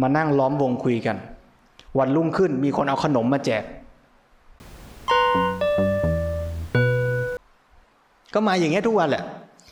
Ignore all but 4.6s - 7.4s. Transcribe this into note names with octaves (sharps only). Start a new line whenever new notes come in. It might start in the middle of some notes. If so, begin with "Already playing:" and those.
B4 A#5 C6
F#2
D5
G2
E2
B2 B4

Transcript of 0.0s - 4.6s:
มานั่งล้อมวงคุยกันวันรุ่งขึ้นมีคนเอาขนมมาแจก